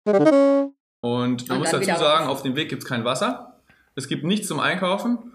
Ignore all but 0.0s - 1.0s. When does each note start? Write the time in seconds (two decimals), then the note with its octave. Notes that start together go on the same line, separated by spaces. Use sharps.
0.07 G#3
0.13 G3
0.19 D3
0.25 D#4
0.31 C#4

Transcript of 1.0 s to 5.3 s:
Und man und muss dazu sagen, auf dem Weg gibt es kein Wasser. Es gibt nichts zum Einkaufen.